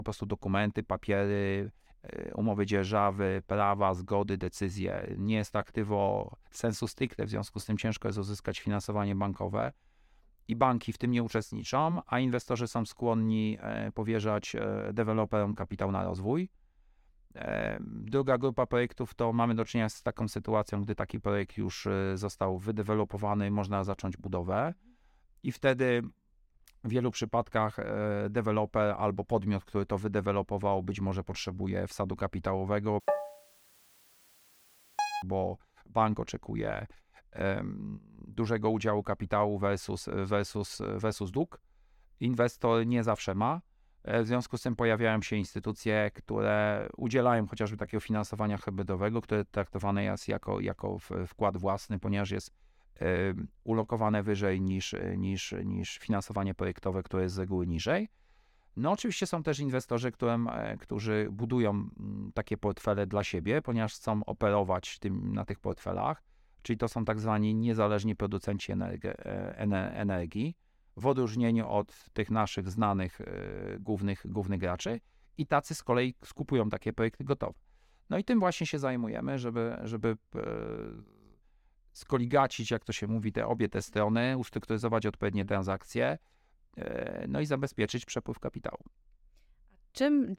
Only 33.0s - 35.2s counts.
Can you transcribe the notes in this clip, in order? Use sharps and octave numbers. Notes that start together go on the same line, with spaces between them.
D5 G#5
G#5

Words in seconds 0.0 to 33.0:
prostu dokumenty, papiery, e, umowy dzierżawy, prawa, zgody, decyzje. Nie jest to aktywo sensu stricte, w związku z tym ciężko jest uzyskać finansowanie bankowe i banki w tym nie uczestniczą, a inwestorzy są skłonni e, powierzać deweloperom kapitał na rozwój. Druga grupa projektów to mamy do czynienia z taką sytuacją, gdy taki projekt już e, został wydewelopowany, można zacząć budowę i wtedy w wielu przypadkach e, deweloper albo podmiot, który to wydevelopował, być może potrzebuje wsadu kapitałowego,